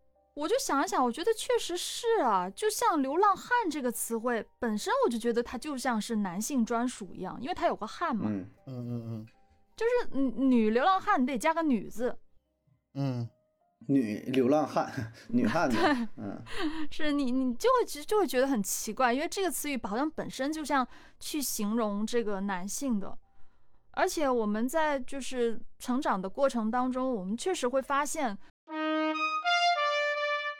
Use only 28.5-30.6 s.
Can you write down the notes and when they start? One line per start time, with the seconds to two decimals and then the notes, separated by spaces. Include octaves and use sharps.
28.71 D#4
29.14 D#6
29.44 F5
29.77 D5
30.16 D5